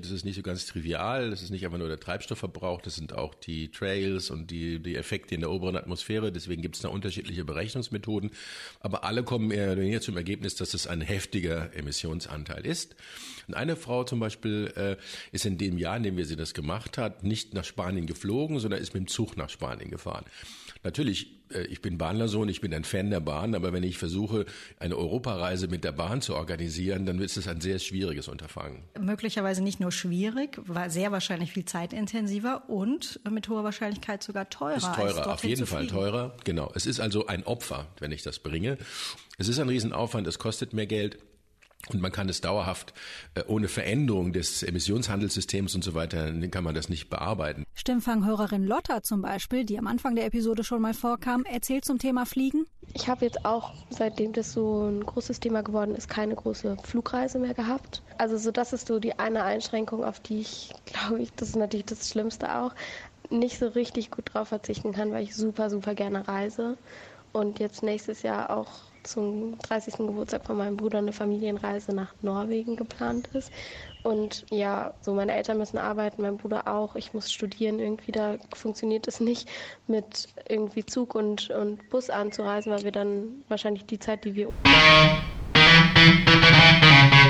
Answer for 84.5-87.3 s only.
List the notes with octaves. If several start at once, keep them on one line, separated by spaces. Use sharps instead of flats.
C#3
D#3
D#3
E3
E3
E3
E3
D#3
E3
D#3
C#3
C#3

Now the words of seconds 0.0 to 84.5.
Das ist nicht so ganz trivial. Das ist nicht einfach nur der Treibstoffverbrauch. Das sind auch die Trails und die, die Effekte in der oberen Atmosphäre. Deswegen gibt es da unterschiedliche Berechnungsmethoden. Aber alle kommen eher oder weniger zum Ergebnis, dass es ein heftiger Emissionsanteil ist. Und eine Frau zum Beispiel äh, ist in dem Jahr, in dem wir sie das gemacht hat, nicht nach Spanien geflogen, sondern ist mit dem Zug nach Spanien gefahren. Natürlich, äh, ich bin Bahnlersohn, ich bin ein Fan der Bahn, aber wenn ich versuche, eine Europareise mit der Bahn zu organisieren, dann ist es ein sehr schwieriges Unterfangen. Möglicherweise nicht nur schwierig, war sehr wahrscheinlich viel zeitintensiver und mit hoher Wahrscheinlichkeit sogar teurer. Ist teurer, auf jeden Fall teurer. Genau. Es ist also ein Opfer, wenn ich das bringe. Es ist ein Riesenaufwand, es kostet mehr Geld. Und man kann es dauerhaft äh, ohne Veränderung des Emissionshandelssystems und so weiter, kann man das nicht bearbeiten. Stimmfanghörerin Lotta zum Beispiel, die am Anfang der Episode schon mal vorkam, erzählt zum Thema Fliegen. Ich habe jetzt auch, seitdem das so ein großes Thema geworden ist, keine große Flugreise mehr gehabt. Also so das ist so die eine Einschränkung, auf die ich, glaube ich, das ist natürlich das Schlimmste auch, nicht so richtig gut drauf verzichten kann, weil ich super, super gerne reise und jetzt nächstes Jahr auch zum 30. Geburtstag von meinem Bruder eine Familienreise nach Norwegen geplant ist. Und ja, so meine Eltern müssen arbeiten, mein Bruder auch. Ich muss studieren. Irgendwie da funktioniert es nicht, mit irgendwie Zug und, und Bus anzureisen, weil wir dann wahrscheinlich die Zeit, die wir